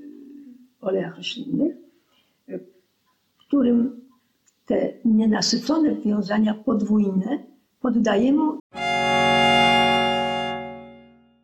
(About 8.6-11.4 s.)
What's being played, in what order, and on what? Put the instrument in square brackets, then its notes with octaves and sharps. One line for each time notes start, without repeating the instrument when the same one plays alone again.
[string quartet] D#2 C#3 F#3 F5 G#5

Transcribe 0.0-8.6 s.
olejach roślinnych, którym te nienasycone wiązania podwójne poddajemy